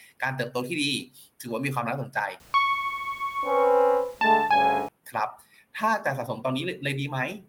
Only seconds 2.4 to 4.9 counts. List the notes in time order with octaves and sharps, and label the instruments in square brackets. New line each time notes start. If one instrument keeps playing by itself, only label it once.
[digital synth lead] C#6
[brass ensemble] C4 C#4 B4
[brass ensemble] D3 G#3 A3 [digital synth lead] A5
[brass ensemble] D2 G2 C#3 [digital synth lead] G#5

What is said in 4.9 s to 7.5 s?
ครับถ้าจะสะสมตอนนี้เลยดีไหม